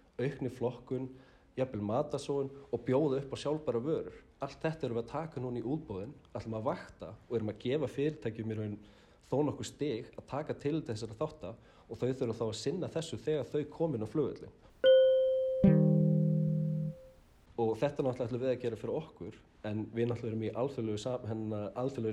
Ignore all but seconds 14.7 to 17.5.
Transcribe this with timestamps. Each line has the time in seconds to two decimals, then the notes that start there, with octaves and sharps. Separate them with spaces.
14.84 C5 G7
15.64 D#3 G3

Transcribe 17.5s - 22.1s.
Og þetta náttúrulega ætlum við að gera fyrir okkur en við náttúrulega erum í alþjóðlegu